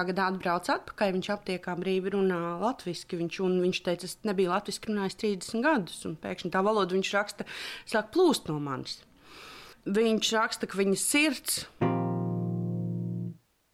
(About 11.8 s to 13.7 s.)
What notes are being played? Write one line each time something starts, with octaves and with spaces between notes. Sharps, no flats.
A#2 D#3 F3 C4 G4 B5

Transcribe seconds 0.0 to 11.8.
gadā atbrauca atpakaļ, viņš aptiekā brīvi runā latviešu. Viņš, viņš teica, es nebiju latviešu runājis 30 gadus, un pēkšņi tā valoda viņš raksta, sāk plūst no manis. Viņš raksta, ka viņa sirds